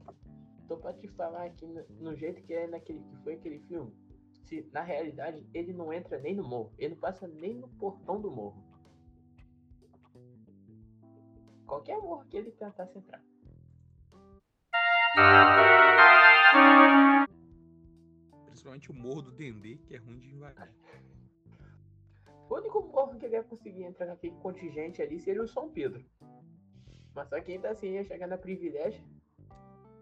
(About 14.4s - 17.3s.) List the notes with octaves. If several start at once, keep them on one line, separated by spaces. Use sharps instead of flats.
F5 A#5
G2 G4 D#5 F#5 E6 F6
F#4 A#4 E5 F#5
F5 G5 A5 C6 D#6 F6
C#4 D#4 C#5 D5
C#4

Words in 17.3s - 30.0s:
Principalmente o morro do Dendê, que é ruim de invadir. O único morro que ele ia conseguir entrar naquele contingente ali seria o São Pedro. Mas só que ainda assim ia chegar na privilégio.